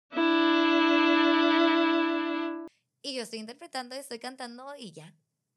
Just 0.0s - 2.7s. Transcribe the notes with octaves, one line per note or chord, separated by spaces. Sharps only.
D4 E4